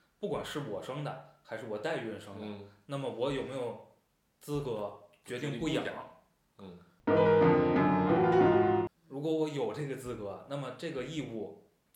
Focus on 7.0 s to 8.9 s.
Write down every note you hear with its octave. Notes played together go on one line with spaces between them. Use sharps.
G#2 E3 A#4
B4
A#4
F2 D3 F3
F#2 D3 F3
A2 E3 F4
F#4
F4
F#4
G#2 F3 F4
F#4
F4